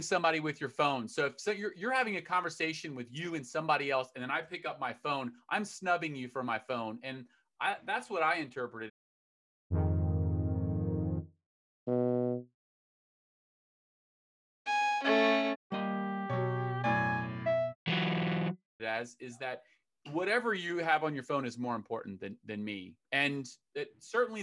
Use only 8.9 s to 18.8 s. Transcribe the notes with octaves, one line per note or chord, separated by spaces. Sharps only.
F2 G#2 D#3
B2
G#5
A3 C#4
G3 A#3 G4 D#5
B2 F#3 C#5
F#2 A2 D5 G#5
E5
E3 F#3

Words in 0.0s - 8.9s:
somebody with your phone. So if so you're you're having a conversation with you and somebody else, and then I pick up my phone, I'm snubbing you for my phone, and I, that's what I interpret